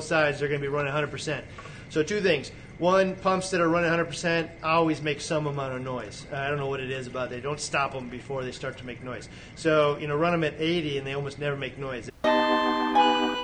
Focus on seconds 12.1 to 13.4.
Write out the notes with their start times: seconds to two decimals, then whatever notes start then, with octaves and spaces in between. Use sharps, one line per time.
12.24 B3 D#4 G4 D#5 A5 C6
12.95 B4 G#5 F#6